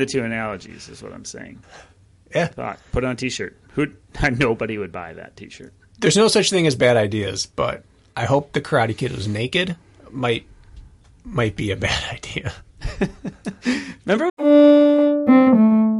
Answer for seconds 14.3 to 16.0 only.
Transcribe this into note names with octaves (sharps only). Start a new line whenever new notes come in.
D4
C4
A3